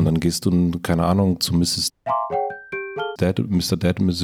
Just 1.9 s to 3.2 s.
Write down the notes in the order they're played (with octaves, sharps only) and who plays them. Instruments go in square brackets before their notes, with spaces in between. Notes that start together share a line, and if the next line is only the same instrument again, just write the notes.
[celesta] E5 F5 G#5 A#5 C6 D6
G#4 C#5 F#5 G5
G6
G4 G6 D7
G#4 A4 F5 A5 F6 G7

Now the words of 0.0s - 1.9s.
Und dann gehst du, keine Ahnung, zu Mrs.